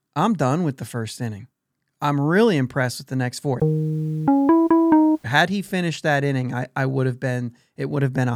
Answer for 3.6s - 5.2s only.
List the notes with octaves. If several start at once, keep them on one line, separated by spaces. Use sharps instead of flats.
D#3
C#4
E4
E4
D#4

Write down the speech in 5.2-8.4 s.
Had he finished that inning, I, I would have been, it would have been a